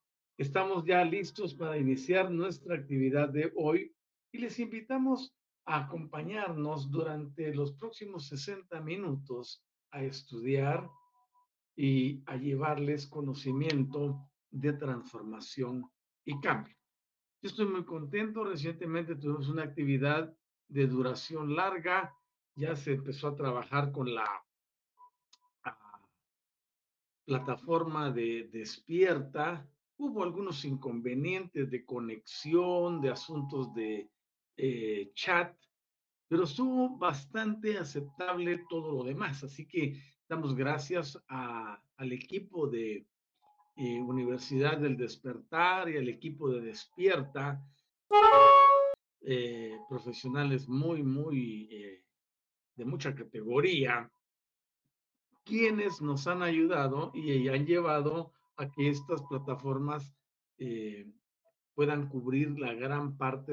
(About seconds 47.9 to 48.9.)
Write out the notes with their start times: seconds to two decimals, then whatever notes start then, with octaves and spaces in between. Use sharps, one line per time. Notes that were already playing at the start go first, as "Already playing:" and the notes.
48.12 G#4
48.22 A4
48.32 C#5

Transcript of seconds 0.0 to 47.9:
Estamos ya listos para iniciar nuestra actividad de hoy y les invitamos a acompañarnos durante los próximos 60 minutos a estudiar y a llevarles conocimiento de transformación y cambio. Yo estoy muy contento. Recientemente tuvimos una actividad de duración larga. Ya se empezó a trabajar con la ah, plataforma de Despierta Hubo algunos inconvenientes de conexión, de asuntos de eh, chat, pero estuvo bastante aceptable todo lo demás. Así que damos gracias al equipo de eh, Universidad del Despertar y al equipo de Despierta,